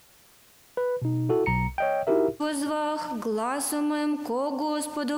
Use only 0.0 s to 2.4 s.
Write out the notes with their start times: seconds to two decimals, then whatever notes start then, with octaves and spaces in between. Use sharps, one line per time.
0.77 B4
1.02 B2 D#4
1.29 E4 F#4 A4
1.46 B1 A#5 C#7
1.78 C#5 D#5 G5
2.07 D#4 E4 F#4 G4 A#4 E5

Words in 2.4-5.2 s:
возвах, гласом моим ко Господу